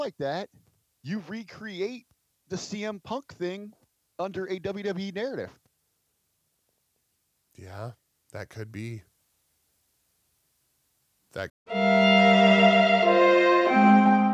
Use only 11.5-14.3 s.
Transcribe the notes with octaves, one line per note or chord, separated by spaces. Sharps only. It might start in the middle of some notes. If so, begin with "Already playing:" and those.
G3 A#4 E5 F5
F4 C5 D#5
G#3 C4 G5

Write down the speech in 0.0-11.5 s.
like that. You recreate the CM Punk thing under a WWE narrative. Yeah, that could be. That